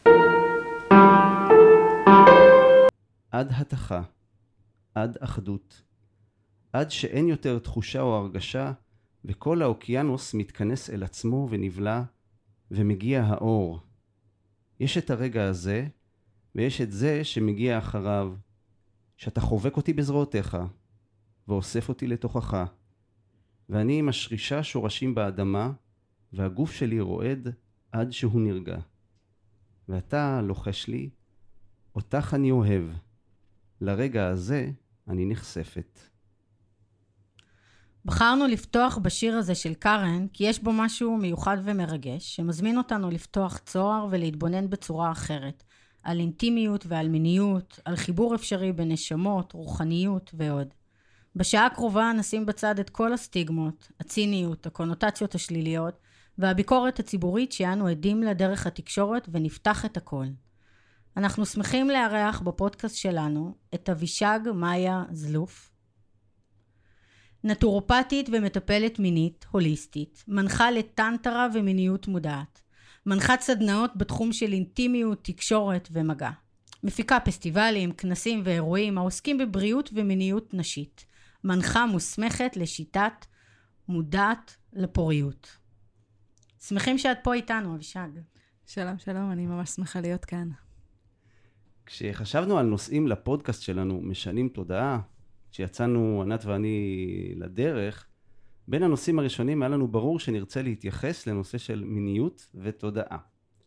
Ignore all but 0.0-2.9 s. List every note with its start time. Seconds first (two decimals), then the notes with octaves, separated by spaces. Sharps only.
0.06 A#4
0.91 G3
1.50 A4
2.07 G3
2.27 C5